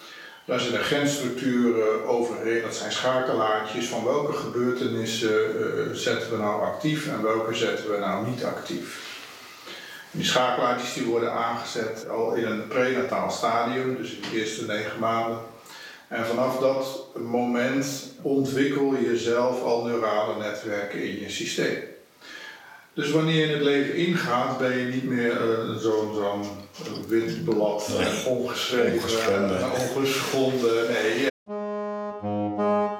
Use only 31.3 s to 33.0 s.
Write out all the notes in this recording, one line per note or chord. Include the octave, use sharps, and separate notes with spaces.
G#3
G#2
G#3